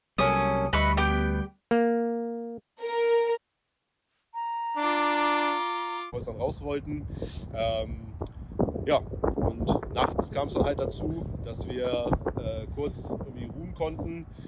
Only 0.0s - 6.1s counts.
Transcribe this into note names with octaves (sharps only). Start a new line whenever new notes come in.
C2 F#3 G3 A#3 C#4 A4 D#6
D2 G3 B4 D#5 E5 B5 C#6
B3 G4 G5
A#3
A#4
A#5
D4 F4 D6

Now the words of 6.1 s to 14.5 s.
Häusern raus wollten. Ähm, ja, und nachts kam es dann halt dazu, dass wir äh, kurz irgendwie ruhen konnten,